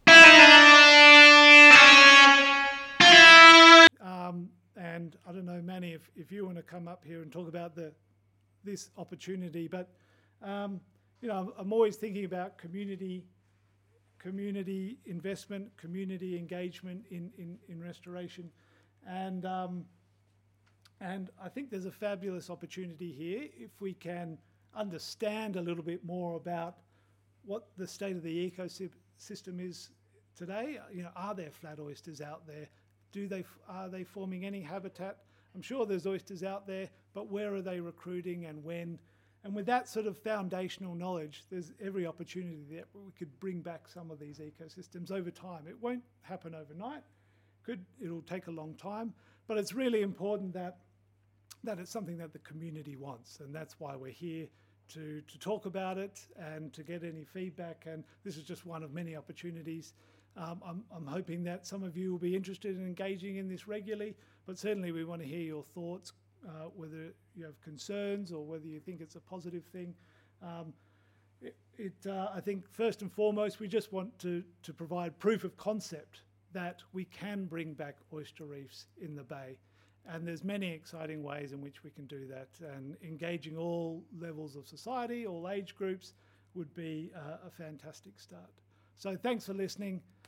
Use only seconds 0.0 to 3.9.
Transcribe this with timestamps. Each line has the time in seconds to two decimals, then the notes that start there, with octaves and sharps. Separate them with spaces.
0.08 E4
0.24 D#4
0.39 D4
1.71 C4
1.75 C#4
3.01 F4
3.12 E4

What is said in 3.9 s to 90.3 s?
Um, and I don't know, Manny, if, if you want to come up here and talk about the this opportunity, but um, you know, I'm, always thinking about community community investment, community engagement in, in, in restoration. And, um, and I think there's a fabulous opportunity here if we can understand a little bit more about what the state of the ecosystem is today. You know, are there flat oysters out there? Do they, are they forming any habitat? I'm sure there's oysters out there, but where are they recruiting and when? And with that sort of foundational knowledge, there's every opportunity that we could bring back some of these ecosystems over time. It won't happen overnight. Could it'll take a long time, but it's really important that that it's something that the community wants, and that's why we're here to to talk about it and to get any feedback. And this is just one of many opportunities. Um, I'm, I'm hoping that some of you will be interested in engaging in this regularly, but certainly we want to hear your thoughts, uh, whether you have concerns or whether you think it's a positive thing. Um, it, it uh, I think first and foremost, we just want to, to provide proof of concept that we can bring back oyster reefs in the bay. And there's many exciting ways in which we can do that. And engaging all levels of society, all age groups, would be uh, a fantastic start. So thanks for listening.